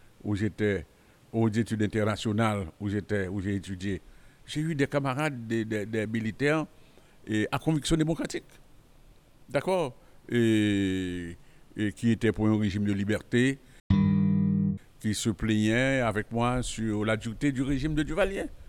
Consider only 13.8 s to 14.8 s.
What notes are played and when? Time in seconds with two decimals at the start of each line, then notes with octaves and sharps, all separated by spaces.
13.90 G2 D#3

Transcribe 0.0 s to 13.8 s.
où j'étais, aux études internationales, où j'étais, où j'ai étudié. J'ai eu des camarades, des, militaires et à conviction démocratique. D'accord et, et qui étaient pour un régime de liberté,